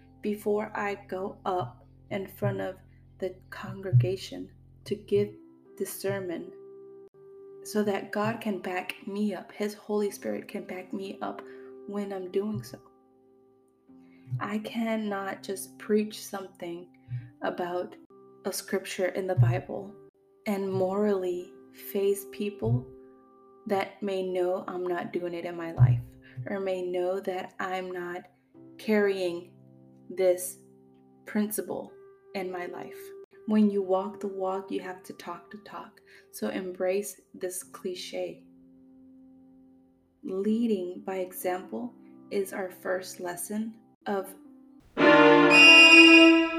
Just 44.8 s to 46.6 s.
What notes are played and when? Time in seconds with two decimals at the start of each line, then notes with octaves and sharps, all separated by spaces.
44.98 D#3 D4 F4
45.51 E4 D#7 F7